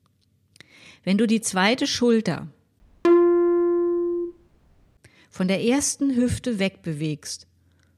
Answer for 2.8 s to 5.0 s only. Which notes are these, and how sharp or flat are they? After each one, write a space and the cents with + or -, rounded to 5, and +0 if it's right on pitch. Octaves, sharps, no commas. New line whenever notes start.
F4 -10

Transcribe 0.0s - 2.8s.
Wenn du die zweite Schulter